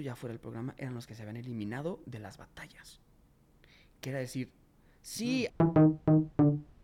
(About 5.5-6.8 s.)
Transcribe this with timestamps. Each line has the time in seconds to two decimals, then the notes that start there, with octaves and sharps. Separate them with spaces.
5.60 E3
5.76 D#3
6.08 D#3
6.39 D3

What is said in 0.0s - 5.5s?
ya fuera del programa eran los que se habían eliminado de las batallas. Que era decir, sí,